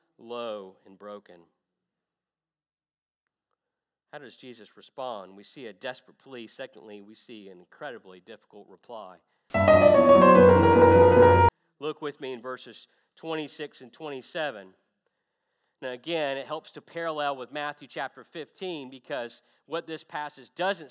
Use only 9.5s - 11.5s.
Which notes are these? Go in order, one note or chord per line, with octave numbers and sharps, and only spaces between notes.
G2 E5
D#5
F3
D5
E2 C#5
C#5
F#3
C5
F#2 B4
A#4
E3
A#4
F#2 B4
A#4
F3 B4
A#4
F#2 B4
A#4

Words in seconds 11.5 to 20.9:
Look with me in verses 26 and 27. Now, again, it helps to parallel with Matthew chapter 15 because what this passage doesn't